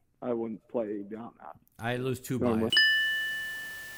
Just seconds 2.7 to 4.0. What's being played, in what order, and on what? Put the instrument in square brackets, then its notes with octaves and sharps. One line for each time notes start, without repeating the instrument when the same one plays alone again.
[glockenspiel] A6 F#7